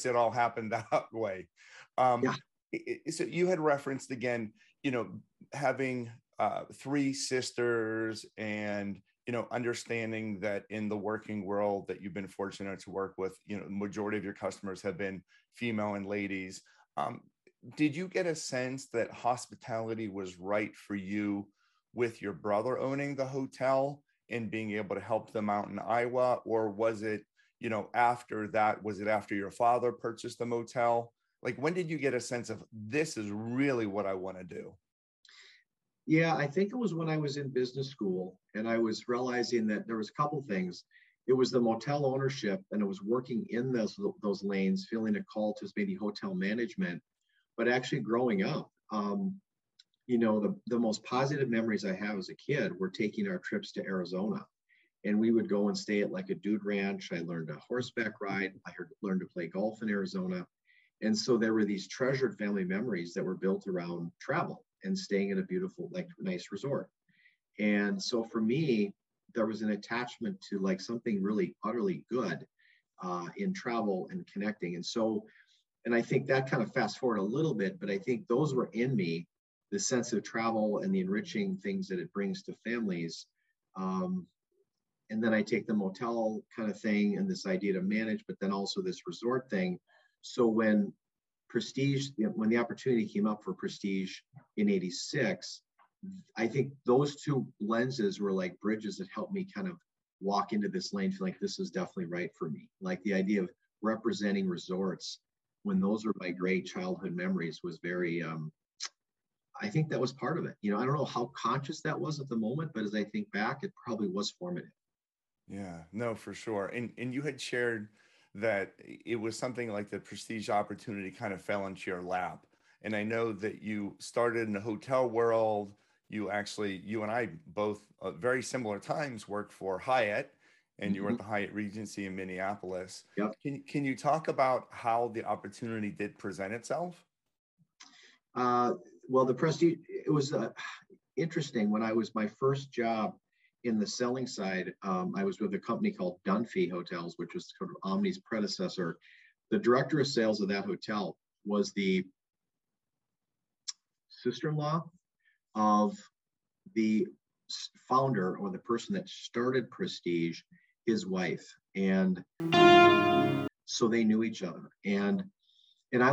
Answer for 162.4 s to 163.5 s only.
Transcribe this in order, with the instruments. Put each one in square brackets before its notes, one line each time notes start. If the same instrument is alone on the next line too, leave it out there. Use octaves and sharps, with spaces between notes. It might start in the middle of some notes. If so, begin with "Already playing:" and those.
Already playing: [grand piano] E3
[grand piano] G#2 [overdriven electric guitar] F4
[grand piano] G#2
C#3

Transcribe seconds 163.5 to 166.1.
so they knew each other. And and I